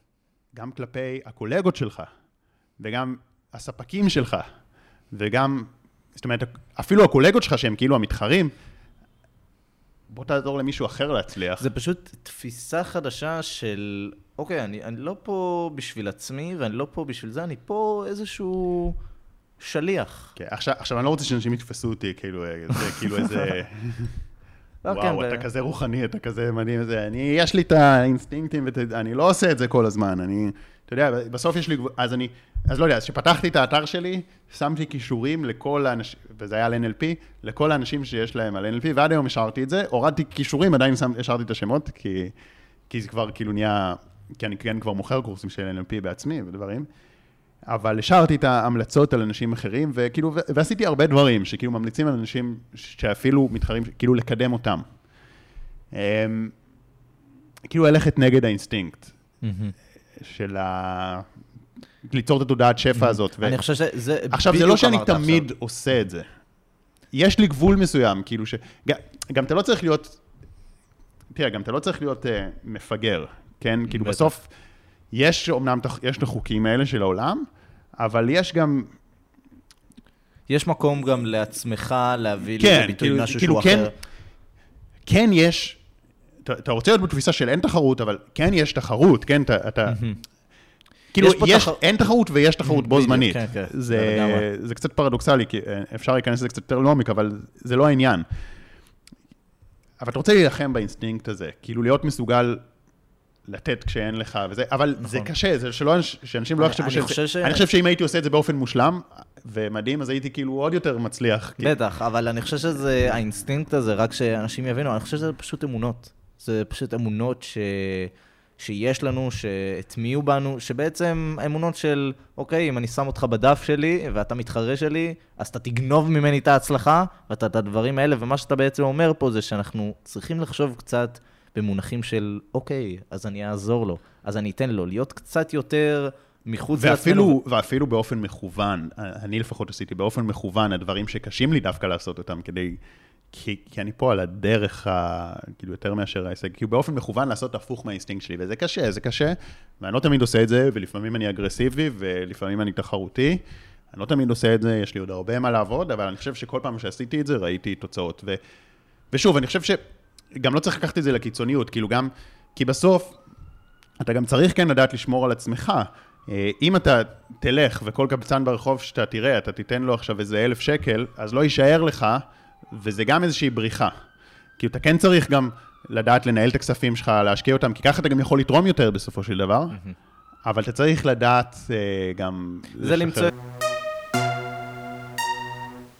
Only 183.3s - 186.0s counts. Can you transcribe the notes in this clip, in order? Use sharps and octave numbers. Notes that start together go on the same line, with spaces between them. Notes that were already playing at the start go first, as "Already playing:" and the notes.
Already playing: B2
D#5
B2 F5
A#5